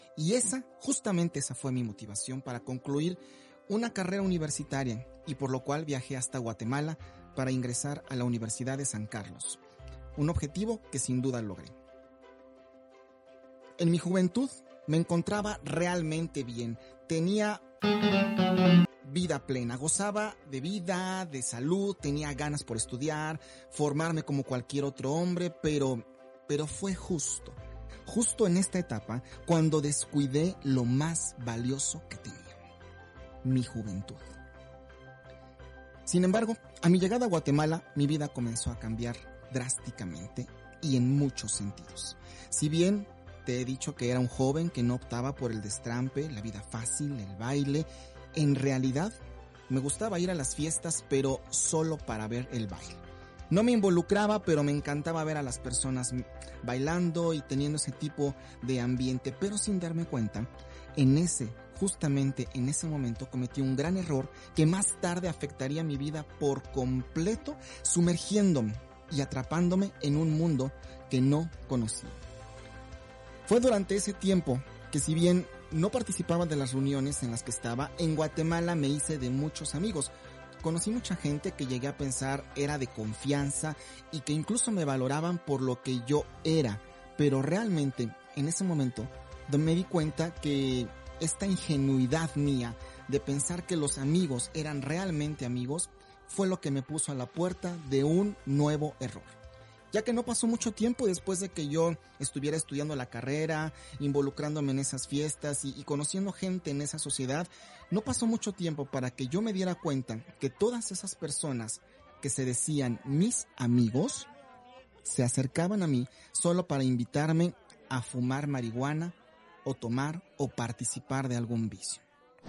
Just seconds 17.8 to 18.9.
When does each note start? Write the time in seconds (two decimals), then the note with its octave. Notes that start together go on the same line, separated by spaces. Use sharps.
17.84 G#3 A3
18.02 G#3
18.10 G3 A3
18.38 F#3 F#4
18.57 F#3
18.65 F3 D4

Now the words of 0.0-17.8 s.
y esa, justamente esa fue mi motivación para concluir una carrera universitaria y por lo cual viajé hasta Guatemala para ingresar a la Universidad de San Carlos. Un objetivo que sin duda logré. En mi juventud me encontraba realmente bien, tenía